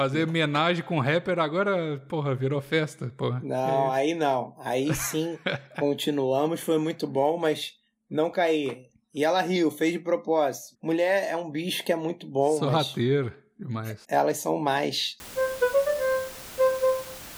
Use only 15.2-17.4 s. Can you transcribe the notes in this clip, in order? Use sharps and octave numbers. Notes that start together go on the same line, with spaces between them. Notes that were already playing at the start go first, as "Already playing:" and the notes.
C5
B4
C#5
D5
C5
C5
C5